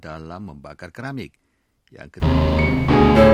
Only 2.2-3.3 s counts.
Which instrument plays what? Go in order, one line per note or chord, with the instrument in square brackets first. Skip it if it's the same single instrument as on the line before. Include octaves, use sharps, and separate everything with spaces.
[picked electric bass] D#2 C3
[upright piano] C#7
[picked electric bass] D2 [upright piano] B2 D3 G#4
[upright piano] A2 E6 [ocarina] C#5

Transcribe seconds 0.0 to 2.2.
dalam membakar keramik. Yang